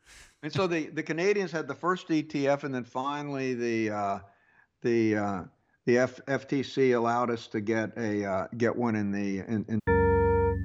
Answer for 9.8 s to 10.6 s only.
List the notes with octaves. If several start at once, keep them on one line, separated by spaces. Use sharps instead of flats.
C#2 F#2 A#4 A6